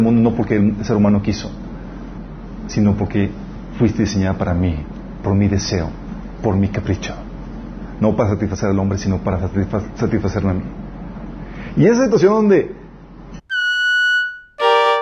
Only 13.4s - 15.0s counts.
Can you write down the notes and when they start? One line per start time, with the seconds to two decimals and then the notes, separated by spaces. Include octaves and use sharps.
13.52 F#6
14.60 G4 A#4 D5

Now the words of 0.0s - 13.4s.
mundo no porque el ser humano quiso, sino porque fuiste diseñada para mí, por mi deseo, por mi capricho. No para satisfacer al hombre, sino para satisfacerme a mí. Y esa situación donde